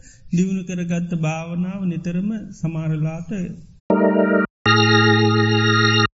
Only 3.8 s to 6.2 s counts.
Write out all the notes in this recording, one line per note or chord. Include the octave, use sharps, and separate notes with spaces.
G3 A3 D#4 A#4
A2 G#4 F6 A#6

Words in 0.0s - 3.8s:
දියුණු කරගත්ත භාවනාව නිතරම සමාරලාට